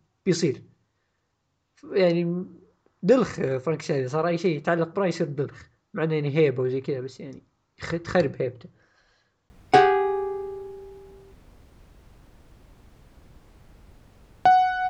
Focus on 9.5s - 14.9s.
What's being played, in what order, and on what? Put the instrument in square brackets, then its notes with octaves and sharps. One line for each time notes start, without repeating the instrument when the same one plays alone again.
[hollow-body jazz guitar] G4 G#4 F#5
[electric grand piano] F#5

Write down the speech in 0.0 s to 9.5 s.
بيصير. يعني دلخ فرانكشتاين صار أي شيء يتعلق بـ راي يصير دلخ مع إنه يعني هيبة وزي كذا بس يعني تخرب هيبته.